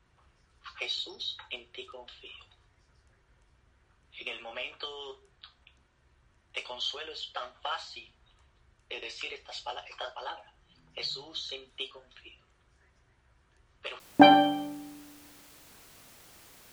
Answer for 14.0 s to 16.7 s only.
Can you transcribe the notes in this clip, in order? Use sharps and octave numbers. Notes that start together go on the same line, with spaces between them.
D4 G5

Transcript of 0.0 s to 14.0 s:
Jesús, en ti confío. En el momento de consuelo es tan fácil de decir estas, estas palabras. Jesús, en ti confío. Pero